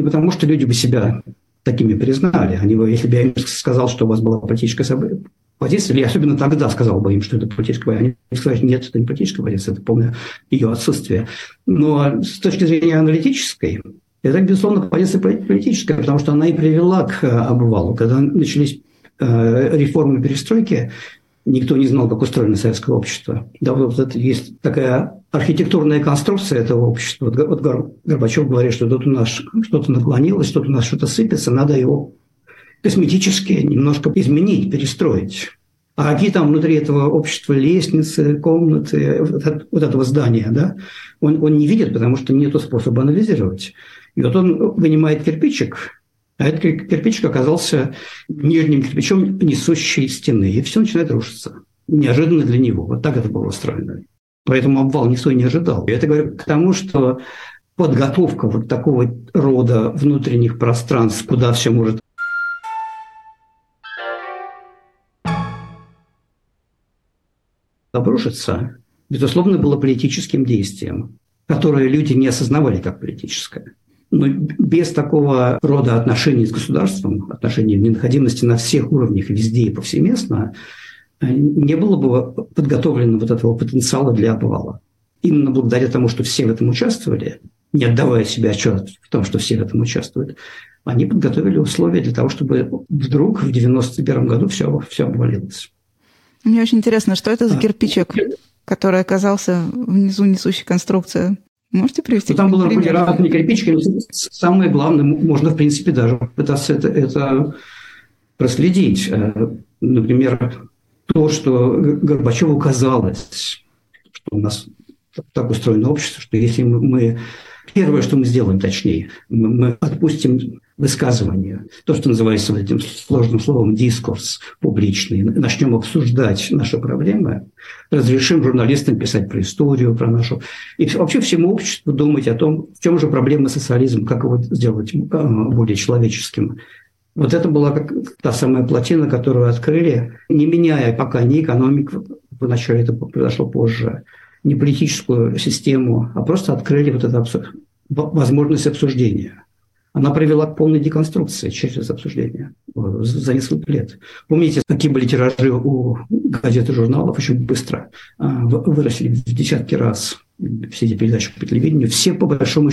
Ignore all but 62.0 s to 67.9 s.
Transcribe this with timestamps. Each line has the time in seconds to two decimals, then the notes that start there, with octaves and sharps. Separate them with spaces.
62.18 F6
62.64 A5
63.84 A5 E6 G6 G#6
63.97 F4 G4 A#4 C5 D5
64.19 F#4 G4
65.25 A#1 E3 A4 G#5 C#6 G#6